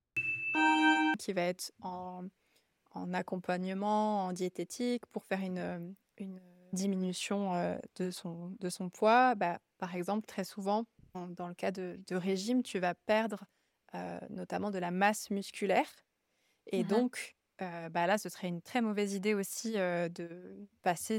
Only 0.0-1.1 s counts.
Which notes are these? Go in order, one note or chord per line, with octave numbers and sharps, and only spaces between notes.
E7
D#4 G5